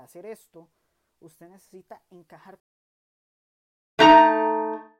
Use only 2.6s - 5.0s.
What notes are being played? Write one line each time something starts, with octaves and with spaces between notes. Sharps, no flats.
A3 D#4 A#5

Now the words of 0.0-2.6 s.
hacer esto, usted necesita encajar